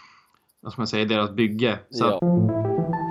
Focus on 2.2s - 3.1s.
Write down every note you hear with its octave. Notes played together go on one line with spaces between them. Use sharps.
F3
A2
E4
G4
E3
A5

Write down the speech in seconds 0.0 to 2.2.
vad ska man säga, deras bygge. Så ja.